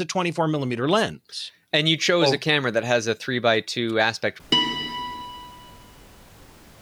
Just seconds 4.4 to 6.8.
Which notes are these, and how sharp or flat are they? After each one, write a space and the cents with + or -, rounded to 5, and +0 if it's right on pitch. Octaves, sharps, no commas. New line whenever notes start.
B5 -5